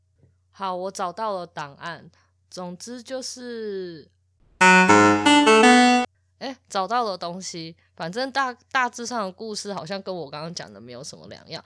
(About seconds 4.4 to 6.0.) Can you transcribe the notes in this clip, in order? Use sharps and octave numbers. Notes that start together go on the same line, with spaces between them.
F#3
G#2
D4
A3
B3